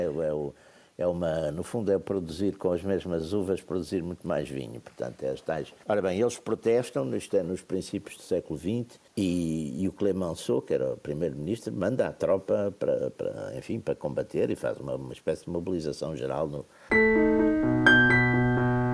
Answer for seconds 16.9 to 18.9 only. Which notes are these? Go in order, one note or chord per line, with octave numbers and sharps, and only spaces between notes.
A3 B6
D#4
D#4
B2
B2 G6
B2 B6
B2
B2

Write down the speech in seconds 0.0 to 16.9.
É, o, é uma, no fundo, é produzir com as mesmas uvas, produzir muito mais vinho. Portanto, é as tais. Ora bem, eles protestam, isto é, nos princípios do século XX, e, e o Clemenceau, que era o primeiro-ministro, manda a tropa para, para, enfim, para combater e faz uma, uma espécie de mobilização geral no,